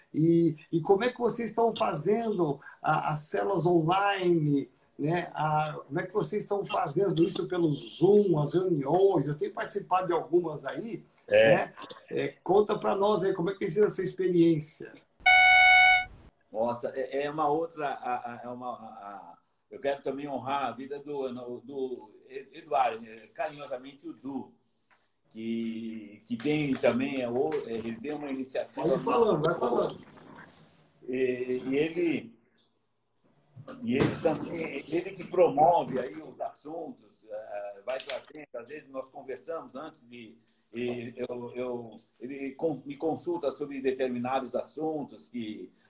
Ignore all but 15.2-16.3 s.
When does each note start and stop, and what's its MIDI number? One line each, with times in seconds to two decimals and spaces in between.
15.26 15.97 78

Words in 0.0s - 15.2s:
E, e como é que vocês estão fazendo a, as células online? Né? A, como é que vocês estão fazendo isso pelo Zoom, as reuniões? Eu tenho participado de algumas aí. É. Né? É, conta para nós aí como é que tem sido essa experiência.